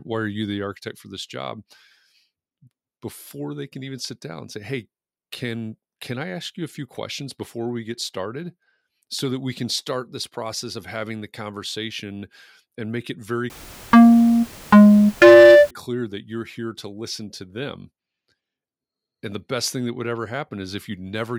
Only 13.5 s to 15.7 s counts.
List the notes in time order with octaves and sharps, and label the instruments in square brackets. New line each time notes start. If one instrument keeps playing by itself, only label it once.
[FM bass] A#3
G#3
[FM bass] F4 [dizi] D5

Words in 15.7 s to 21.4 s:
clear that you're here to listen to them. And the best thing that would ever happen is if you never